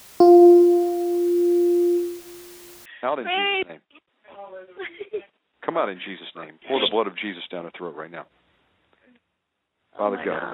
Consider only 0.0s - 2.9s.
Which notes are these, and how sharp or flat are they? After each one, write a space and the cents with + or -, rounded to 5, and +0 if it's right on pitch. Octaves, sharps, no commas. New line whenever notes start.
F4 +0